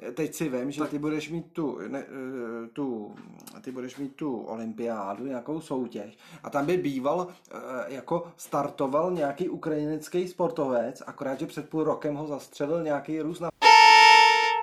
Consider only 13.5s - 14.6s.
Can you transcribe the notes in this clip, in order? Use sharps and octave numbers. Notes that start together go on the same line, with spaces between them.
A4 A#4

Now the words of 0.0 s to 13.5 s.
teď si vem, že ty budeš mít tu, ne, eh, tu, ty budeš mít tu olympiádu, nějakou soutěž a tam by býval, eh, jako startoval nějaký ukrajinský sportovec, akorát, že před půl rokem ho zastřelil nějaký Rus na